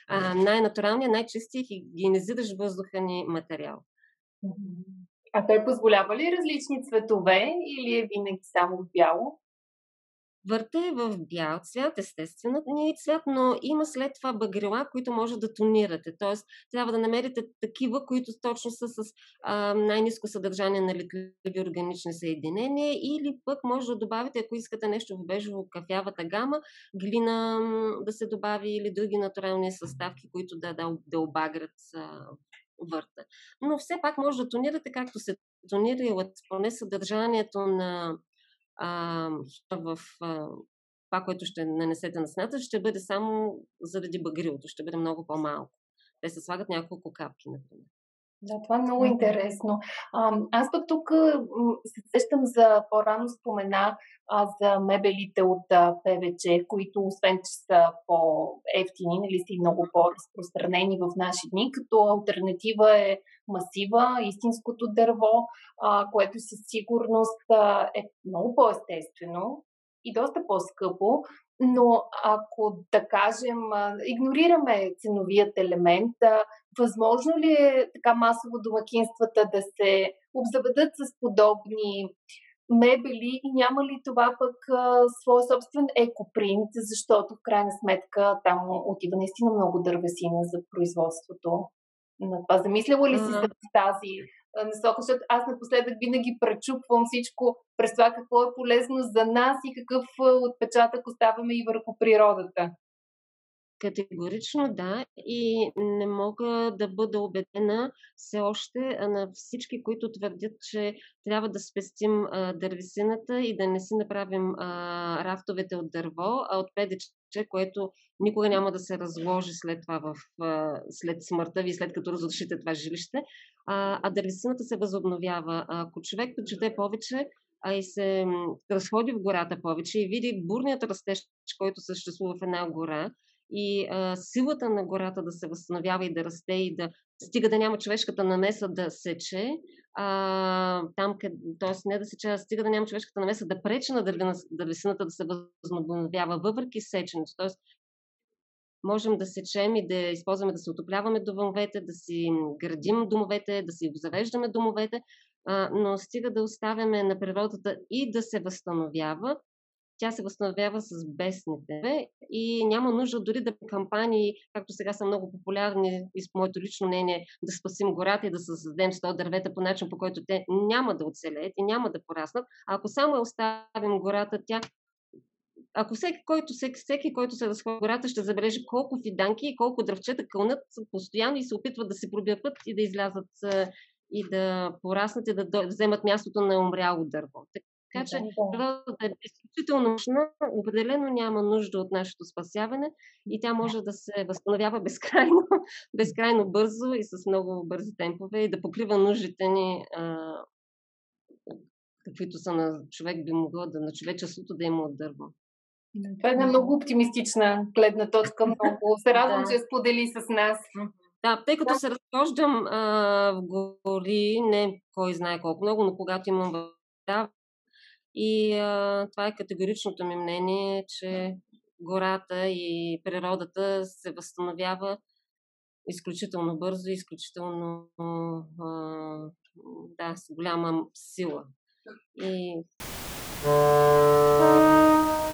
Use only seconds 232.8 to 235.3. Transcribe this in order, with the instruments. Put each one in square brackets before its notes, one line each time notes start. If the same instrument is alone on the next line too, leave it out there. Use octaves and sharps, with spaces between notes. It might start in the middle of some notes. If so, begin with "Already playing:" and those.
[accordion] D3
[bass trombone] D#4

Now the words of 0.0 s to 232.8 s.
най-натуралният, най-чистият хигиенизиращ въздуха ни материал. А той позволява ли различни цветове или е винаги само бяло? Върта е в бял цвят, естествено ни е цвят, но има след това багрила, които може да тонирате. Тоест, трябва да намерите такива, които точно са с а, най-низко съдържание на летливи органични съединения или пък може да добавите, ако искате нещо в бежево-кафявата гама, глина да се добави или други натурални съставки, които да, да, да обагрят а, върта. Но все пак може да тонирате както се тонира и поне съдържанието на а, в а, това, което ще нанесете на сната, ще бъде само заради багрилото, ще бъде много по-малко. Те се слагат няколко капки, например. Да, това е много интересно. А, аз пък тук се сещам за по-рано спомена а, за мебелите от а, ПВЧ, които освен, че са по-ефтини, нали са и много по-разпространени в наши дни, като альтернатива е масива, истинското дърво, а, което със сигурност а, е много по-естествено и доста по-скъпо, но ако, да кажем, игнорираме ценовият елемент, възможно ли е така масово домакинствата да се обзаведат с подобни мебели и няма ли това пък своя собствен екопринт, защото в крайна сметка там отива наистина много дървесина за производството на това. Замисляла ли си uh-huh. с тази насока, защото аз напоследък винаги пречупвам всичко през това какво е полезно за нас и какъв отпечатък оставяме и върху природата. Категорично да и не мога да бъда убедена все още на всички, които твърдят, че трябва да спестим а, дървесината и да не си направим а, рафтовете от дърво, а от педече, което никога няма да се разложи след това в, след смъртта ви, след като разрушите това жилище, а, а дървесината се възобновява. Ако човек почете повече, а и се разходи в гората повече и види бурният растеж, който съществува в една гора, и а, силата на гората да се възстановява и да расте и да стига да няма човешката намеса да сече, а, там, т.е. не да сече, а стига да няма човешката намеса да пречи на дървесината да се възстановява въпреки сеченето. Т.е. можем да сечем и да използваме да се отопляваме домовете, да си градим домовете, да си завеждаме домовете, а, но стига да оставяме на природата и да се възстановява, тя се възстановява с бесните и няма нужда дори да кампании, както сега са много популярни и с моето лично мнение, да спасим гората и да създадем 100 дървета по начин, по който те няма да оцелеят и няма да пораснат. А ако само оставим гората, тя ако всеки, който, всеки, всеки, който се разходи гората, ще забележи колко фиданки и колко дръвчета кълнат постоянно и се опитват да се пробият и да излязат и да пораснат и да вземат мястото на умряло дърво. Така че природата е изключително нужна, определено няма нужда от нашето спасяване и тя може да се възстановява безкрайно, безкрайно бързо и с много бързи темпове и да покрива нуждите ни, а, каквито са на човек би могло да, на човечеството да има от дърво. Това е една много оптимистична гледна точка. Много се радвам, да. че сподели с нас. Да, тъй като да. се разхождам а, в гори, не кой знае колко много, но когато имам вода, и а, това е категоричното ми мнение, че гората и природата се възстановява изключително бързо, изключително а, да, с голяма сила. И